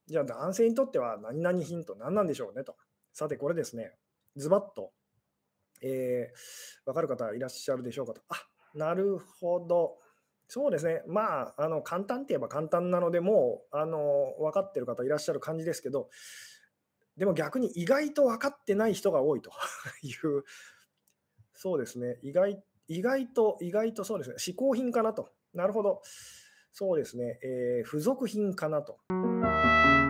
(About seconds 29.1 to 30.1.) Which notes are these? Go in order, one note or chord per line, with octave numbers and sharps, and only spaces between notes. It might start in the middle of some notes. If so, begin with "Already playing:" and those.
Already playing: F#3
A#3
D#2 E5
D#2
C#3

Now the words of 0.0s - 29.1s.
じゃあ男性にとっては何々品と何なんでしょうねと。さて、これですね、ズバッとえー、分かる方いらっしゃるでしょうかと。あなるほど。そうですね。まあ、あの簡単って言えば簡単なので、もうあの分かってる方いらっしゃる感じですけど、でも逆に意外と分かってない人が多いという、そうですね。意外意外と、意外とそうですね。嗜好品かなと。なるほど。そうですね。えー、付属品かなと。